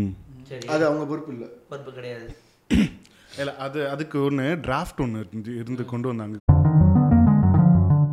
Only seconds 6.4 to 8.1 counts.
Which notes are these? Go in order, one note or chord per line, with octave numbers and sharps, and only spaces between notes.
F2 D3
D3 D#3
F2 F#3
D3 B3
F2 A#3
D3 G#3
F#2 F#3
D#3
D3 F3
F#2
D3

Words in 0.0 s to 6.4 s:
சரி. அது அவங்க பொறுப்பு இல்லை. பொறுப்பு கிடையாது. இல்லை அது அதுக்கு ஒன்று டிராஃப்ட் ஒன்று இருந்து இருந்து கொண்டு வந்தாங்க.